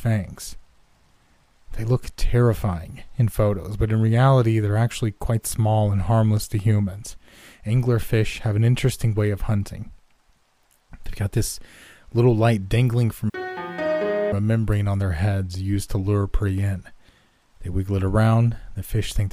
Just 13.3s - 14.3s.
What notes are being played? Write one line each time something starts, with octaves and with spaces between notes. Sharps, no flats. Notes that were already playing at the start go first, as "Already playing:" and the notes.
F#4
F3
D#4
G#3